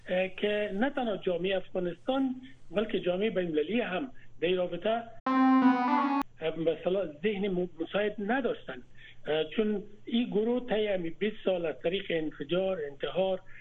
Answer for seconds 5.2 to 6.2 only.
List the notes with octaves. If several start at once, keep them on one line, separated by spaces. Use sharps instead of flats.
C4
B3
D4
C#4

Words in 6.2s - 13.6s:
به ذهن مساعد نداشتند چون این گروه طی 20 سال از طریق انفجار انتحار